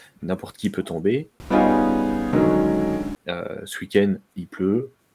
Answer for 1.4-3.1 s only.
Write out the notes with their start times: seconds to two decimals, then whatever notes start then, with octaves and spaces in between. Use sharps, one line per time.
1.50 G3 B3 C#4 D#4 F4 G#4
2.33 D3 D#3 F#3 G#3 C#4 A#4